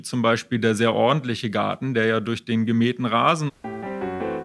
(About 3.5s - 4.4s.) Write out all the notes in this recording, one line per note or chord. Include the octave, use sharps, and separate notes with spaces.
A2 G4
G3 C4 G4
F#2 F#4
E3 A3 C4